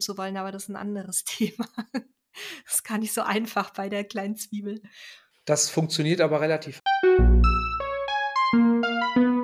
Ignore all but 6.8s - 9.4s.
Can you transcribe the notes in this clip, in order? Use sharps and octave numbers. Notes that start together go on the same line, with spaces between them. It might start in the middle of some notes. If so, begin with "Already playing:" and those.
G5
F#4
A#1
E6
C#5
G#5
C6
A#3
F5
B5
B3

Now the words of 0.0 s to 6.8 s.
zu wollen. Aber das ist ein anderes Thema. Das ist gar nicht so einfach bei der kleinen Zwiebel. Das funktioniert aber relativ